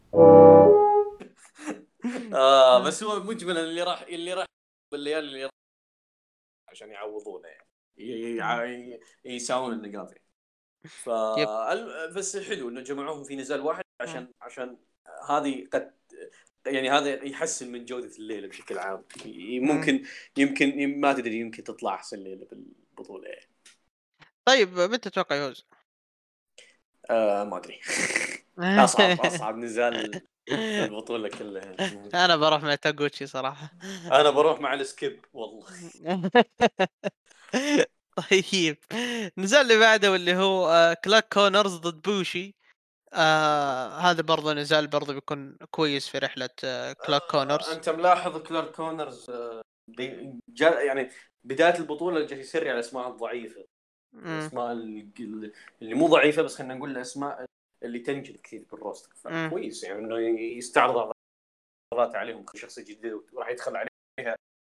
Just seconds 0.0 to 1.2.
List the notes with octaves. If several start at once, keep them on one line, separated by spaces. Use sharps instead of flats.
G2 A#2 E3 B4 D5
G#4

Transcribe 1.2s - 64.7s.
آه بس هو مجملا اللي راح اللي راح بالليالي اللي راح عشان يعوضونه يعني. يساوون النقاط يعني ف بس حلو إنه جمعوهم في نزال واحد عشان عشان هذه قد يعني هذا يحسن من جودة الليلة بشكل عام. ممكن يمكن ما تدري يمكن تطلع أحسن ليلة بالبطولة يعني. طيب متى تتوقع يفوز؟ آه ما أدري. أصعب أصعب نزال البطولة كلها أنا بروح مع تاغوتشي صراحة. أنا بروح مع ال skip والله. طيب النزال اللي بعده واللي هو آه، كلارك كونرز ضد بوشي. آه هذا برضه نزال برضه بيكون كويس في رحلة آه كلارك كونرز آه أنت ملاحظ كلارك كونرز آه يعني بداية البطولة جاي يسري على الاسماء الضعيفة. مم. الاسماء ال- اللي مو ضعيفة بس خلينا نقول الأسماء اللي تنجلد كثير بال roster مم. فكويس يعني إنه يستعرض عضلات عليهم. كشخصيه جديده وراح يدخل عليها